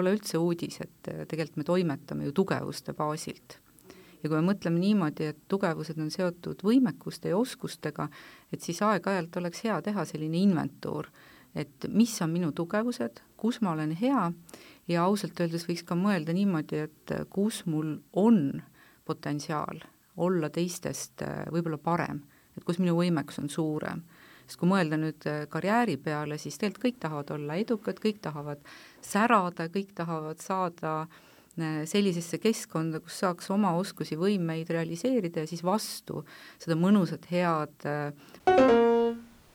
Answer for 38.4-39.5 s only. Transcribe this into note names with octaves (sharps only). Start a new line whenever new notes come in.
F#4
C4
A#3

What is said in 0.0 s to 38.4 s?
ole üldse uudis, et tegelikult me toimetame ju tugevuste baasilt ja kui me mõtleme niimoodi, et tugevused on seotud võimekuste ja oskustega, et siis aeg-ajalt oleks hea teha selline inventuur, et mis on minu tugevused, kus ma olen hea ja ausalt öeldes võiks ka mõelda niimoodi, et kus mul on potentsiaal olla teistest äh, võib-olla parem, et kus minu võimekus on suurem. Sest kui mõelda nüüd äh, karjääri peale, siis tegelikult kõik tahavad olla edukad, kõik tahavad särada, kõik tahavad saada äh, sellisesse keskkonda, kus saaks oma oskusi, võimeid realiseerida ja siis vastu seda mõnusat, head, äh,